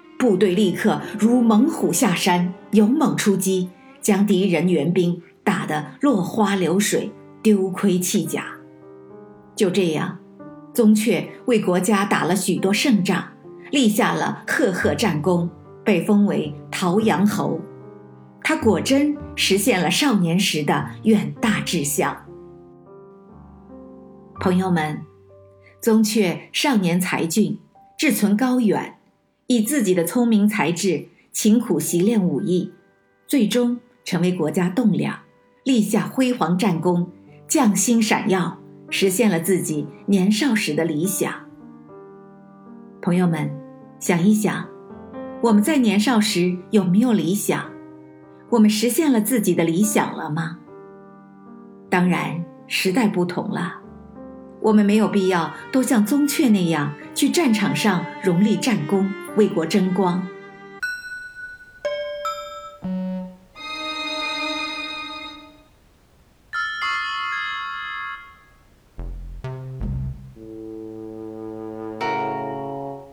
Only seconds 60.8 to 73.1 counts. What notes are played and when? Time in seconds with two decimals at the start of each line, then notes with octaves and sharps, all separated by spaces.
60.83 F#6
61.85 D5
62.25 E6
62.84 F#3
63.59 D4 D#4 D#6 C7
66.53 E6 F6 A6
66.81 C#6 D#6 E6 C7 F#7
67.32 G#6
68.98 F1
69.44 C3
69.80 G1 C2 F#2
70.36 A2
72.00 C#3 F#4 A#4 E5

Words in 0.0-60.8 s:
部队立刻如猛虎下山，勇猛出击，将敌人援兵。打得落花流水，丢盔弃甲。就这样，宗悫为国家打了许多胜仗，立下了赫赫战功，被封为陶阳侯。他果真实现了少年时的远大志向。朋友们，宗悫少年才俊，志存高远，以自己的聪明才智，勤苦习练武艺，最终成为国家栋梁。立下辉煌战功，将星闪耀，实现了自己年少时的理想。朋友们，想一想，我们在年少时有没有理想？我们实现了自己的理想了吗？当然，时代不同了，我们没有必要都像宗悫那样去战场上荣立战功，为国争光。